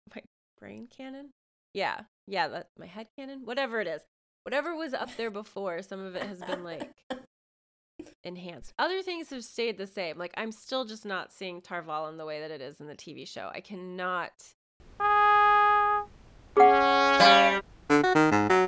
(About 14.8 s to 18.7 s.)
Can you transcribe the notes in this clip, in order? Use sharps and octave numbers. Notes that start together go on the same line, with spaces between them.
G#4
C#4 G#4 F#5
G3 F5
D3
F#4
D#3
G#2
F#3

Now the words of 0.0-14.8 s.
My brain cannon? Yeah. Yeah, that my head cannon, whatever it is. Whatever was up there before, some of it has been like enhanced. Other things have stayed the same. Like I'm still just not seeing Tar Valon the way that it is in the TV show. I cannot